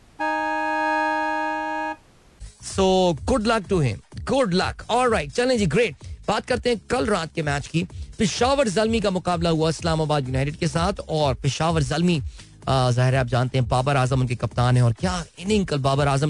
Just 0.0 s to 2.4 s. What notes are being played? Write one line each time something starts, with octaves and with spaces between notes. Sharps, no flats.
D#4 G#5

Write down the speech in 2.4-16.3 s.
so good luck to him good luck all right चलें जी ग्रेट बात करते हैं कल रात के मैच की। पिशावर जलमी का मुकाबला हुआ इस्लामाबाद यूनाइटेड के साथ और पिशावर जलमी ज़ाहिर आप जानते हैं बाबर आज़म उनके कप्तान है और क्या इनिंग कल बाबर आज़म